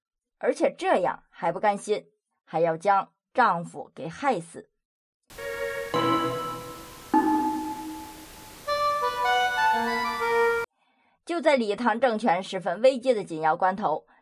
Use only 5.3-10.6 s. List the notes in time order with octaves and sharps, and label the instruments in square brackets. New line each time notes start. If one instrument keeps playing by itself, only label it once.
[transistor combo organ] A#4 C#5
[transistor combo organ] B2 C#4 [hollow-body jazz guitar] E3 E4 [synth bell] B4 [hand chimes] C6 E6
[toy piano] D#4
[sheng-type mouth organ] D5
B4
F#5
A5
A#3
B5
D6
A#4